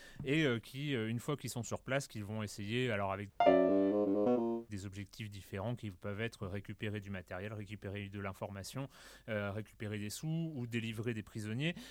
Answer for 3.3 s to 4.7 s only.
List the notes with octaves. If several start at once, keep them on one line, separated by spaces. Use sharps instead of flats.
F5
F#2 D5 E5
G2
G#2
G2
G#2
B2
A#2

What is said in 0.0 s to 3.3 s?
et euh, qui, euh, une fois qu'ils sont sur place, qu'ils vont essayer, alors avec